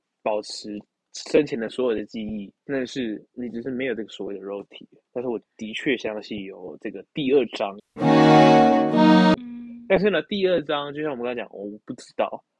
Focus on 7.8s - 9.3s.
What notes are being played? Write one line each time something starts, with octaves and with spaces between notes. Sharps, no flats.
D#3 A#3 C#4 F#4
F#3 A#3 D#4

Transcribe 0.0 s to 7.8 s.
保持。生前的所有的记忆，那是你只是没有这个所谓的肉体，但是我的确相信有这个第二章。